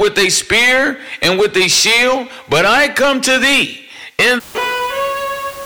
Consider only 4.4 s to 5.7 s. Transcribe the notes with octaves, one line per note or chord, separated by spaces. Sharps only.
B4
C#5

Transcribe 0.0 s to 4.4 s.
with a spear and with a shield, but I come to thee in